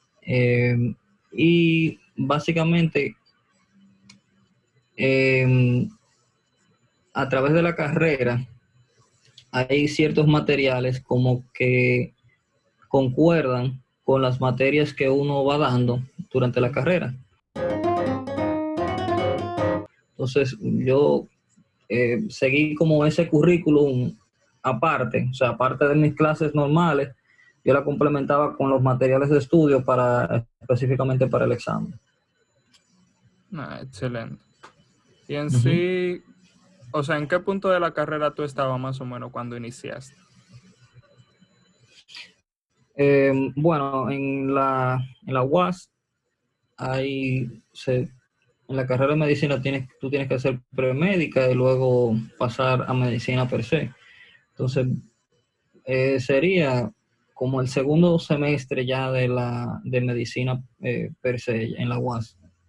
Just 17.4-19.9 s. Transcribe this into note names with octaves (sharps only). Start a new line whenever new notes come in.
D#2 C#3 F3 C#4
D#4
F4
D#2 C#3 F3 D#4
C4
C#4
F2 C#3 F3 D#4
F2 C#3 F3 F4
F#4
F#4
F4
F#2 C#3 F3 F#4
F4
F#2 C#3 F3 D#4